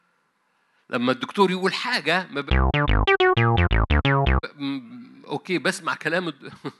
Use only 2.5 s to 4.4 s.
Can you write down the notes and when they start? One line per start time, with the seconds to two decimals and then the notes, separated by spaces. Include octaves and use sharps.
2.51 C2
2.74 D3
2.88 G#1
3.07 G4
3.20 F#4
3.37 A#2
3.57 F2
3.71 A1
3.90 D2
4.05 C#3
4.26 C2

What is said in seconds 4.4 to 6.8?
م... okay بسمع كلام الد...